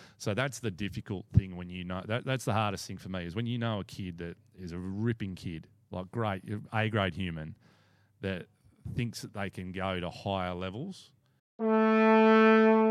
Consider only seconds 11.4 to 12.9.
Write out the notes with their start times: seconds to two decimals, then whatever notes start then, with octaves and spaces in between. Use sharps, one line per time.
11.61 A3